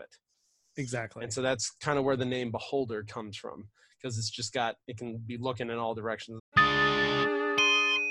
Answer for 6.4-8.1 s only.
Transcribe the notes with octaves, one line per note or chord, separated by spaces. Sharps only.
G#3 D4 F4 G#4 D#6 A6
C6 D#7